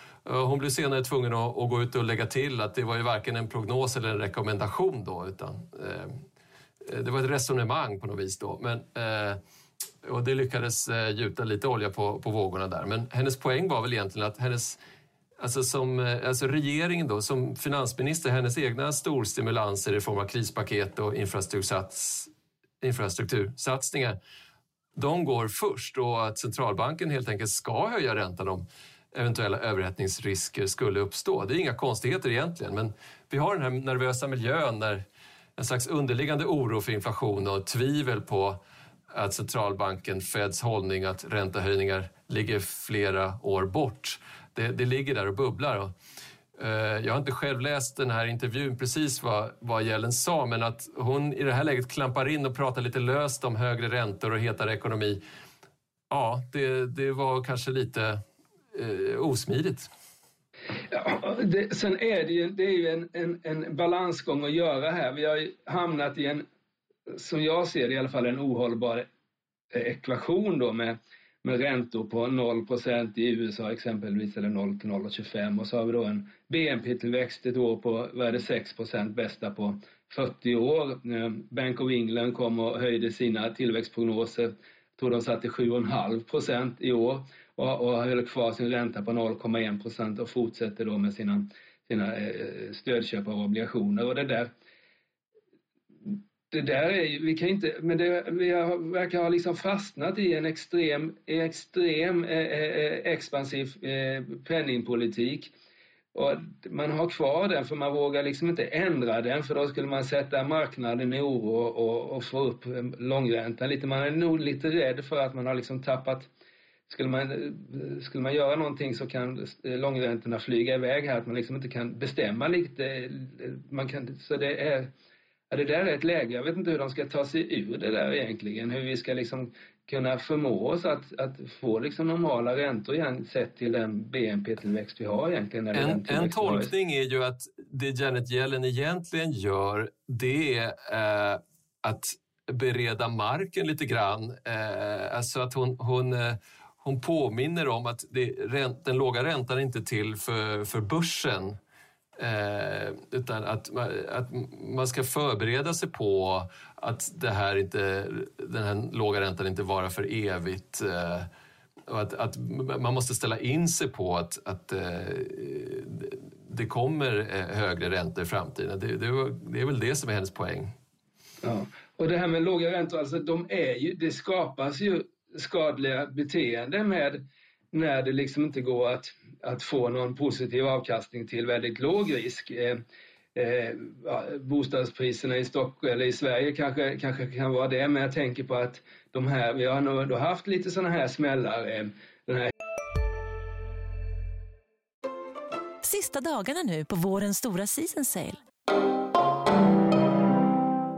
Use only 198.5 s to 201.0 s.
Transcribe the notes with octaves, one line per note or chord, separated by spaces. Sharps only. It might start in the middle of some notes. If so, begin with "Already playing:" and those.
D#3 G3 C4
C#3 F4
D3 E3 F#3 G3 A3
C#3 D#5
C4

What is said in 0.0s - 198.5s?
Hon blev senare tvungen att, att, gå ut och lägga till att det var ju varken en prognos eller en rekommendation då utan eh, det var ett resonemang på något vis då. Men, eh, och det lyckades eh, gjuta lite olja på, på vågorna där. Men hennes poäng var väl egentligen att hennes Alltså, som, eh, alltså regeringen då, som finansminister, hennes egna storstimulanser i form av krispaket och infrastruktursats, infrastruktursatsningar, de går först och att centralbanken helt enkelt ska höja räntan om eventuella överhettningsrisker skulle uppstå. Det är inga konstigheter egentligen, men vi har den här nervösa miljön där en slags underliggande oro för inflation och tvivel på att centralbanken, Feds hållning att räntehöjningar ligger flera år bort. Det, det ligger där och bubblar. Eh, jag har inte själv läst den här intervjun precis vad, vad Yellen sa, men att hon i det här läget klampar in och pratar lite löst om högre räntor och hetare ekonomi. Ja, det, det var kanske lite eh, osmidigt. Ja, det, sen är det ju, det är ju en, en, en balansgång att göra här. Vi har hamnat i en, som jag ser det i alla fall, en ohållbar eh, ekvation då med, med räntor på 0% i USA exempelvis eller 0 till 0,25 och så har vi då en BNP-tillväxt ett år på, vad är det, 6% bästa på 40 år. Eh, Bank of England kom och höjde sina tillväxtprognoser, tror de satte 7,5 procent i år och, och höll kvar sin ränta på 0,1 procent och fortsätter då med sina, sina eh, stödköp av obligationer. Och det där, det där är ju, vi kan inte, men det, vi har, verkar ha liksom fastnat i en extrem, extrem eh, eh, eh, expansiv eh, penningpolitik. Och man har kvar den för man vågar liksom inte ändra den för då skulle man sätta marknaden i oro och, och få upp eh, långräntan lite. Man är nog lite rädd för att man har liksom tappat skulle man, eh, skulle man göra någonting så kan långräntorna flyga iväg här, att man liksom inte kan bestämma lite. Man kan, så det är, ja, det där är ett läge, jag vet inte hur de ska ta sig ur det där egentligen, hur vi ska liksom kunna förmå oss att, att få liksom normala räntor igen sett till den BNP-tillväxt vi har egentligen. En, en tolkning är ju att det Janet Yellen egentligen gör, det är eh, att bereda marken lite grann. Eh, alltså att hon, hon eh, hon påminner om att det, den låga räntan är inte till för, för börsen eh, utan att, att man ska förbereda sig på att det här inte, den här låga räntan inte varar för evigt. Eh, och att, att, man måste ställa in sig på att, att eh, det kommer eh, högre räntor i framtiden. Det, det, det är väl det som är hennes poäng. Ja. Och det här med låga räntor, alltså de är ju, det skapas ju skadliga beteenden med när det liksom inte går att, att få någon positiv avkastning till väldigt låg risk. Eh, eh, bostadspriserna i Stockholm eller i Sverige kanske, kanske kan vara det, men jag tänker på att de här, vi har nog haft lite sådana här smällar. Eh, den här Sista dagarna nu på vårens stora season sale.